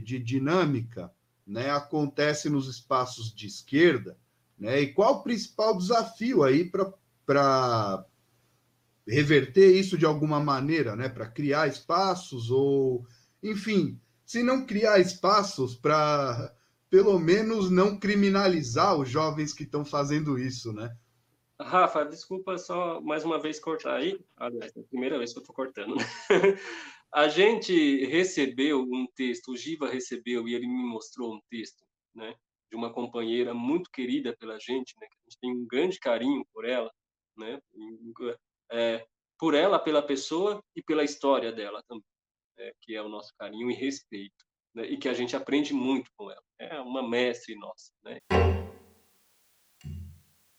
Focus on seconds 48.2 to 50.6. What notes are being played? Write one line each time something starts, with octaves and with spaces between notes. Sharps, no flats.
G3 A3 A#3 C4 G4